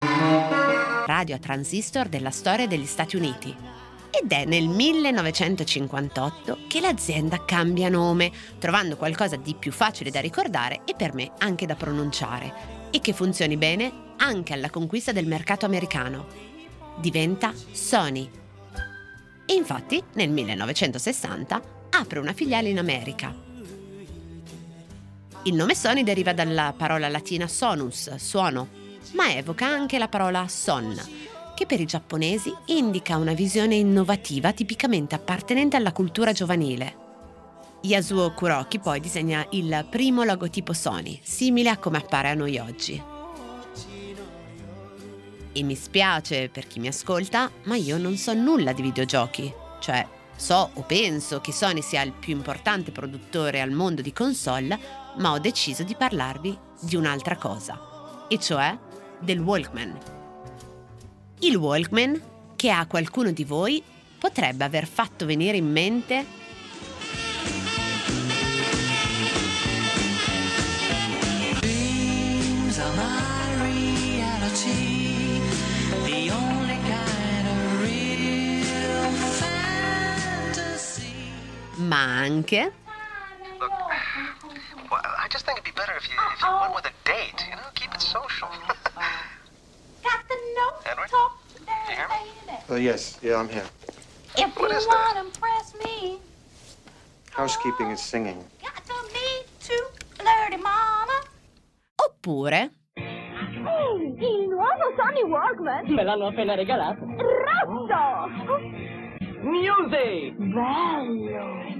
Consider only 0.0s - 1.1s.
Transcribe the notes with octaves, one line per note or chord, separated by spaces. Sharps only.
C#3
D#3
C#4
A#3